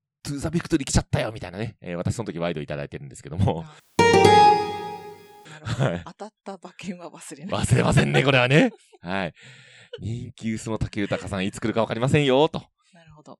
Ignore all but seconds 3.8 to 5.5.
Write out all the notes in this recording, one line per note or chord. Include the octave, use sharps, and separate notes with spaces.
A#4
G4
G#4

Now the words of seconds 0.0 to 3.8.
トゥザビクトリー来ちゃったよみたいなね、えー私その時ワイドいただいてるんですけども、